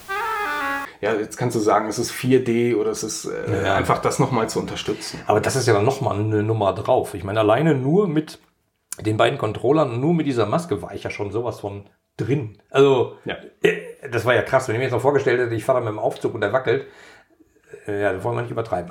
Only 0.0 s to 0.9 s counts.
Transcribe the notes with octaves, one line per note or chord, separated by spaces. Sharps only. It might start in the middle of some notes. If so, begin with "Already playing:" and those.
G4
G#4
A#4
A4
G#4
D4
C#4